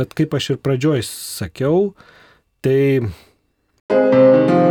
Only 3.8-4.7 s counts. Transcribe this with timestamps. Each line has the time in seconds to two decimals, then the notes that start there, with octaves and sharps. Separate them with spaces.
3.90 G#3 C4 G#4 C5
4.12 C3
4.34 D#3
4.48 F3